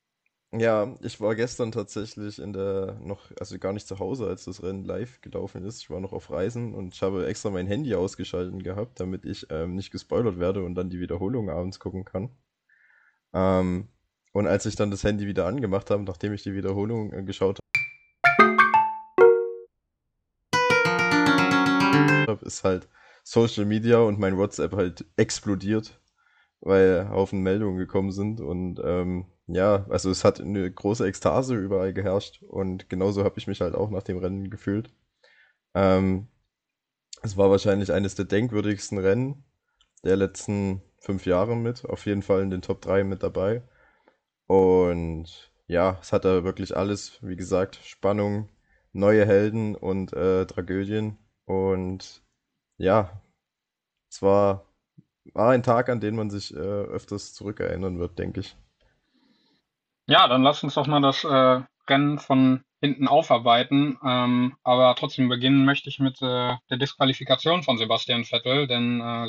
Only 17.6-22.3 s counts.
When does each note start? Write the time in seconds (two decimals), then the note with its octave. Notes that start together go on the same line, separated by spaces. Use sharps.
17.75 D7
18.24 F5 F6 A6 C#7 D7
18.39 A3 F#4 G#4 D#6 G6 C7
18.58 C#6 D6 G6 C7 C#7
18.74 A5
19.18 F#4 A#4
20.53 B4
20.70 A#4
20.85 F3
20.99 A#4
21.11 D4
21.26 C#4
21.38 F#3
21.51 C#4
21.66 C#4
21.80 G3
21.93 D3
22.08 C5